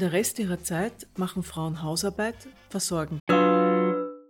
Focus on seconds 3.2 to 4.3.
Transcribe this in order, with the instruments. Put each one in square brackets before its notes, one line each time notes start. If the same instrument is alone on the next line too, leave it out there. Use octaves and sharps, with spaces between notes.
[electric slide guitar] F#3 F4 [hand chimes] D4 B4 E6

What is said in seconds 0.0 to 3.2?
der Rest ihrer Zeit machen Frauen Hausarbeit, versorgen